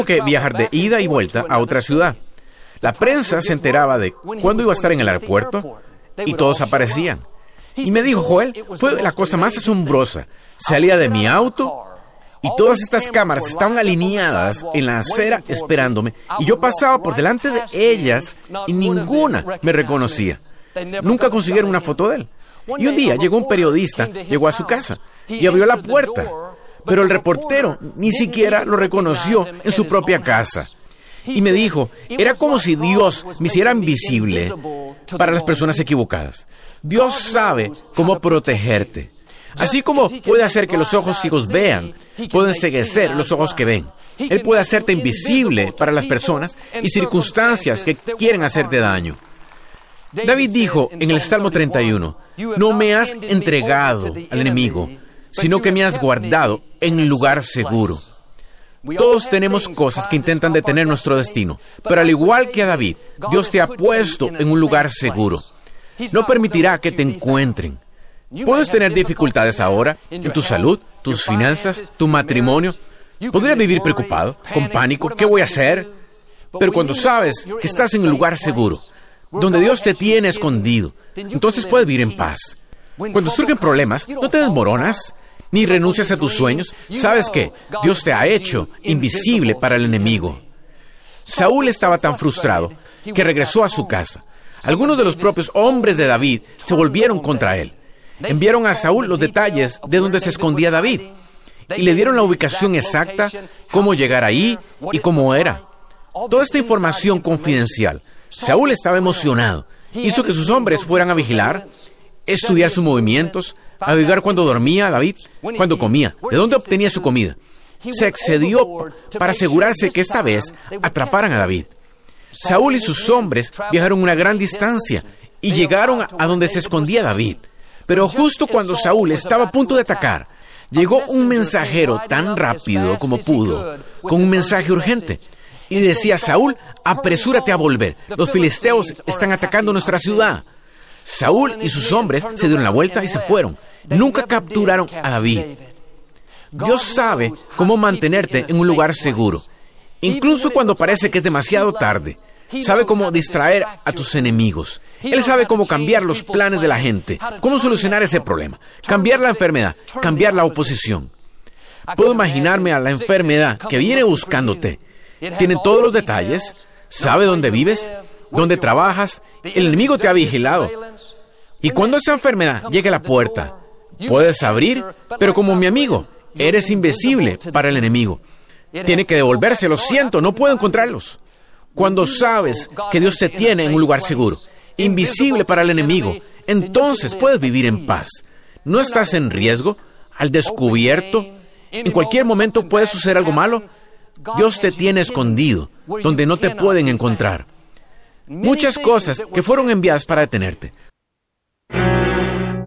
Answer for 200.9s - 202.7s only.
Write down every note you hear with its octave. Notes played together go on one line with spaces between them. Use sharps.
B1 B2 F3 F#3 G4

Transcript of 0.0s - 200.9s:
que viajar de ida y vuelta a otra ciudad. La prensa se enteraba de cuándo iba a estar en el aeropuerto y todos aparecían. Y me dijo, Joel, fue la cosa más asombrosa. Salía de mi auto y todas estas cámaras estaban alineadas en la acera esperándome y yo pasaba por delante de ellas y ninguna me reconocía. Nunca consiguieron una foto de él. Y un día llegó un periodista, llegó a su casa y abrió la puerta, pero el reportero ni siquiera lo reconoció en su propia casa. Y me dijo, era como si Dios me hiciera invisible para las personas equivocadas. Dios sabe cómo protegerte. Así como puede hacer que los ojos ciegos vean, puede enseguecer los ojos que ven. Él puede hacerte invisible para las personas y circunstancias que quieren hacerte daño. David dijo en el Salmo 31, no me has entregado al enemigo, sino que me has guardado en un lugar seguro. Todos tenemos cosas que intentan detener nuestro destino, pero al igual que a David, Dios te ha puesto en un lugar seguro. No permitirá que te encuentren. Puedes tener dificultades ahora en tu salud, tus finanzas, tu matrimonio. Podrías vivir preocupado, con pánico, ¿qué voy a hacer? Pero cuando sabes que estás en un lugar seguro, donde Dios te tiene escondido, entonces puedes vivir en paz. Cuando surgen problemas, no te desmoronas, ni renuncias a tus sueños. Sabes que Dios te ha hecho invisible para el enemigo. Saúl estaba tan frustrado que regresó a su casa. Algunos de los propios hombres de David se volvieron contra él. Enviaron a Saúl los detalles de donde se escondía David y le dieron la ubicación exacta, cómo llegar ahí y cómo era. Toda esta información confidencial. Saúl estaba emocionado. Hizo que sus hombres fueran a vigilar, estudiar sus movimientos, averiguar cuándo dormía David, cuándo comía, de dónde obtenía su comida. Se excedió para asegurarse que esta vez atraparan a David. Saúl y sus hombres viajaron una gran distancia y llegaron a donde se escondía David. Pero justo cuando Saúl estaba a punto de atacar, llegó un mensajero tan rápido como pudo, con un mensaje urgente. Y decía a Saúl, apresúrate a volver. Los filisteos están atacando nuestra ciudad. Saúl y sus hombres se dieron la vuelta y se fueron. Nunca capturaron a David. Dios sabe cómo mantenerte en un lugar seguro, incluso cuando parece que es demasiado tarde. Sabe cómo distraer a tus enemigos. Él sabe cómo cambiar los planes de la gente, cómo solucionar ese problema, cambiar la enfermedad, cambiar la oposición. Puedo imaginarme a la enfermedad que viene buscándote. Tiene todos los detalles, sabe dónde vives, dónde trabajas. El enemigo te ha vigilado. Y cuando esa enfermedad llegue a la puerta, Puedes abrir, pero como mi amigo, eres invisible para el enemigo. Tiene que devolverse, lo siento, no puedo encontrarlos. Cuando sabes que Dios te tiene en un lugar seguro, invisible para el enemigo, entonces puedes vivir en paz. No estás en riesgo, al descubierto. En cualquier momento puede suceder algo malo. Dios te tiene escondido, donde no te pueden encontrar. Muchas cosas que fueron enviadas para detenerte